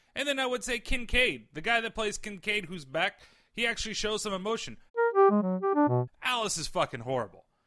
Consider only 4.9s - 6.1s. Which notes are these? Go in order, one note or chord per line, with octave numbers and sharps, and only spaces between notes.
A#4
G4
G#3
F#3
G4
D4
B2